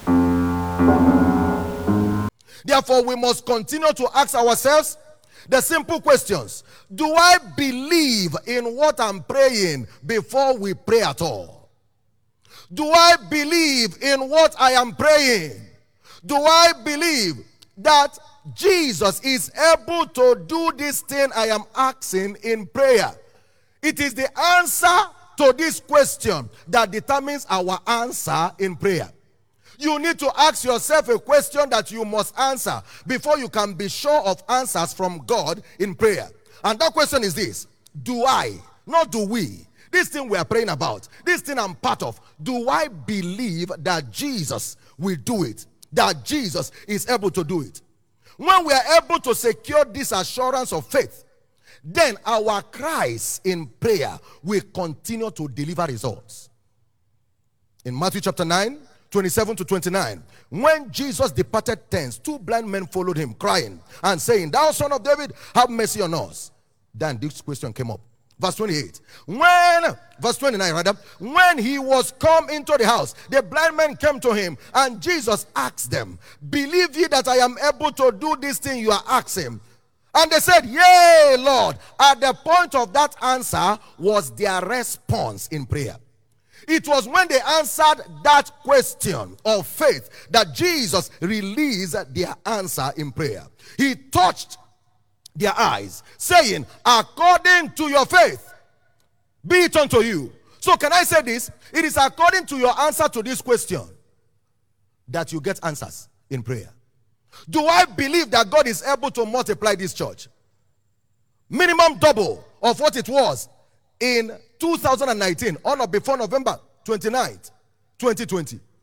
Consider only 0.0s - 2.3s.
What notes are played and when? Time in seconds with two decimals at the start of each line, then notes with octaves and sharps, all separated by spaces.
0.07 F2
0.79 F2
0.88 E2
0.97 F2
1.06 F#2
1.87 G#2